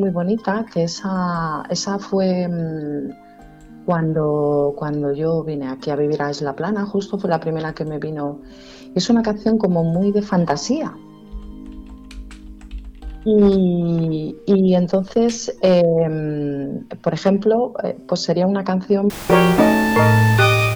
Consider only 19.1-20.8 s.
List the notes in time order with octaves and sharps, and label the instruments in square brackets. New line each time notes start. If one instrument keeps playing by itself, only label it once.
[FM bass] F3 [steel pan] F#4 A#4 C#5 [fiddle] G4 [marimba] D5
[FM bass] A3 [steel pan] C#4 D#4 D#5 [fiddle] A5
[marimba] A2 [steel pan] A#4 D#5
[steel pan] G4 [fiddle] D#5 D6 [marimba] F#6